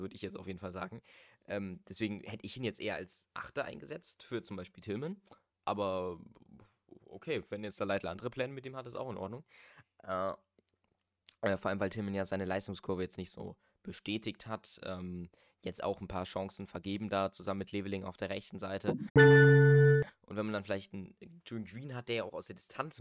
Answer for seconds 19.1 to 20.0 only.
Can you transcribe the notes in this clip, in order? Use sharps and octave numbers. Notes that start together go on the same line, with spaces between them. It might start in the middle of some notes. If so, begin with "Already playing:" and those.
C#3 A4 F#6 A6